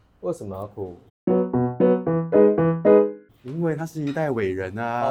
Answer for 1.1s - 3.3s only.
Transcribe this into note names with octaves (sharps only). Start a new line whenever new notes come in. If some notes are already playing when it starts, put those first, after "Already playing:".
F#3 B3
B2
F#3 B3
E3
G#3 D#4 G#4 B4
E3
G#3 D#4 G#4 B4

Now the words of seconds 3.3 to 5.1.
因为他是一代伟人啊！